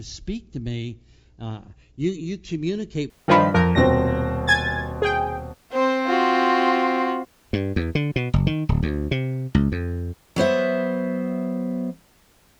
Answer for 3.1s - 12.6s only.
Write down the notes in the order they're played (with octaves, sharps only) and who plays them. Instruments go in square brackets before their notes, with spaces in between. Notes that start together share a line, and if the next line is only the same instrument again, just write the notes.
[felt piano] G2 B5 [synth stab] D#3 F3
[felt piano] F2 [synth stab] A#4
[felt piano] D#1 B2 C4 [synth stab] A#6
[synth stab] G#5 G#6 A6
G#4 G5
[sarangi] C4 [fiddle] C5
[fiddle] F4 F#4
[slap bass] G2
E2
D3
B2
F#1
D#3
D1
D2
C3
C#2
F2
[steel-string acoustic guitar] F#3 B3 C5 E5